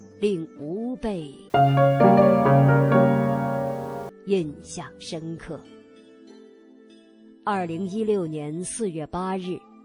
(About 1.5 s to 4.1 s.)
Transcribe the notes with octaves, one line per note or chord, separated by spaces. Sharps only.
C#3 F5
C#5
G3 A#3 D5
D5
C#5
C#3 C#5
A#4
G3 A#3 C#5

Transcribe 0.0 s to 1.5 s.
令吾辈